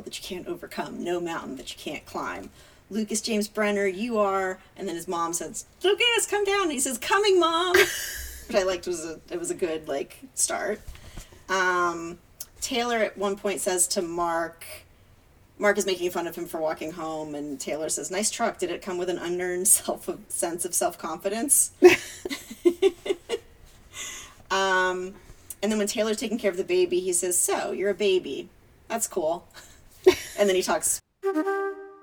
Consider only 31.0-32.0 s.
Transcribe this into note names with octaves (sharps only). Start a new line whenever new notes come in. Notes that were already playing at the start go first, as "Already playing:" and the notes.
G4
D#4
G4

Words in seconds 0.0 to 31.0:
that you can't overcome, no mountain that you can't climb. Lucas James Brenner, you are. And then his mom says, Lucas, come down. And he says, Coming, mom. Which I liked was a it was a good like start. Um, Taylor at one point says to Mark, Mark is making fun of him for walking home, and Taylor says, "Nice truck. Did it come with an unearned self sense of self confidence?" um, and then when Taylor's taking care of the baby, he says, "So you're a baby. That's cool." and then he talks